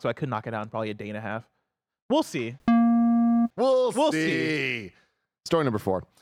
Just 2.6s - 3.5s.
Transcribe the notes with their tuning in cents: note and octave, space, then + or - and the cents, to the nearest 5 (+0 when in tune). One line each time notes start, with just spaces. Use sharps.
A#3 +5